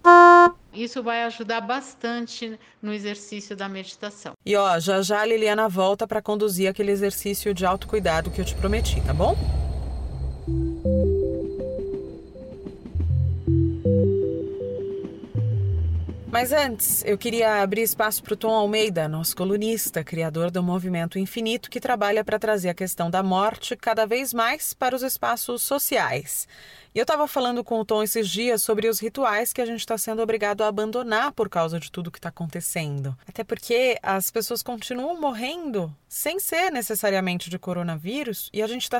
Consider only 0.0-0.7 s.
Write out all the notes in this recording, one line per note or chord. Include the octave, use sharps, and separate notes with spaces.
F4